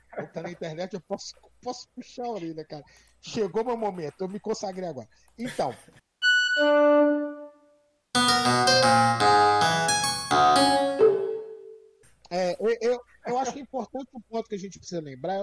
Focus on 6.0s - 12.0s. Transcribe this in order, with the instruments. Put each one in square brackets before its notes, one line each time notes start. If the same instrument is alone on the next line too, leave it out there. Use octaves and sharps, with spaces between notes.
[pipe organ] F#6
D4
[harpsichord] B3
A#4
B2
C5
A#2
G#2
E3
G#5
C#6
D2
C#4
[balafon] G4 A4